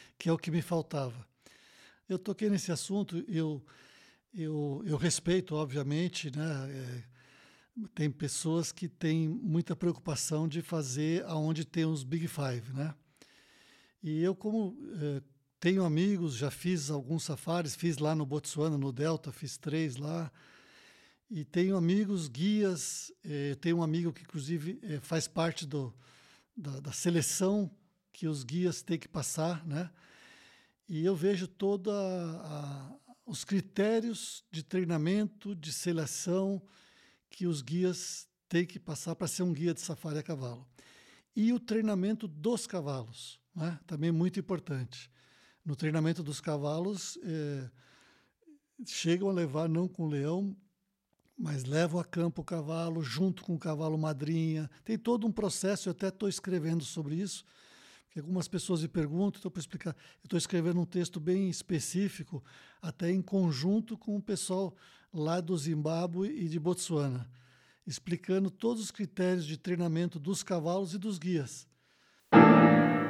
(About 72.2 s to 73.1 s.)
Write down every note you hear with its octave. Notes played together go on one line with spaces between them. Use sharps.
A2 E3 A#3 D4 E6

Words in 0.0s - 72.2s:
que é o que me faltava. Eu toquei nesse assunto, eu, eu, eu respeito, obviamente, né? É, tem pessoas que têm muita preocupação de fazer aonde tem os Big Five, né? E eu, como é, tenho amigos, já fiz alguns safaris, fiz lá no Botsuana, no Delta, fiz três lá. E tenho amigos, guias, é, tenho um amigo que, inclusive, é, faz parte do, da, da, seleção que os guias têm que passar, né? E eu vejo todos os critérios de treinamento, de seleção que os guias têm que passar para ser um guia de safari a cavalo. E o treinamento dos cavalos, né? também muito importante no treinamento dos cavalos, é, chegam a levar, não com o leão, mas levam a campo o cavalo, junto com o cavalo madrinha. Tem todo um processo, eu até estou escrevendo sobre isso, porque algumas pessoas me perguntam, então para explicar, estou escrevendo um texto bem específico, até em conjunto com o pessoal lá do Zimbábue e de Botsuana, explicando todos os critérios de treinamento dos cavalos e dos guias.